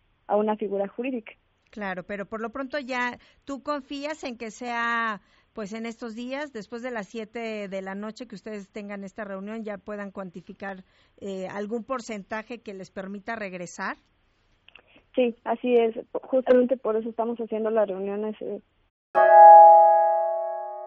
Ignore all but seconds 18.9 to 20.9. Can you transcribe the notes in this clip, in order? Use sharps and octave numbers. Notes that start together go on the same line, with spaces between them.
F#4 D#5 E5 G#5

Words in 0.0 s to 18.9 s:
a una figura jurídica. Claro, pero por lo pronto ya tú confías en que sea, pues en estos días, después de las 7 de la noche que ustedes tengan esta reunión, ya puedan cuantificar eh, algún porcentaje que les permita regresar. Sí, así es. Justamente por eso estamos haciendo las reuniones eh,